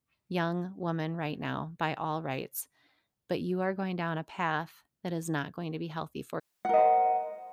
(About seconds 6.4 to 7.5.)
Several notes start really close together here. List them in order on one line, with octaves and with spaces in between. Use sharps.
F#5 A#4 D#5 C5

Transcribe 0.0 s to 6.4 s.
young woman right now, by all rights, but you are going down a path that is not going to be healthy for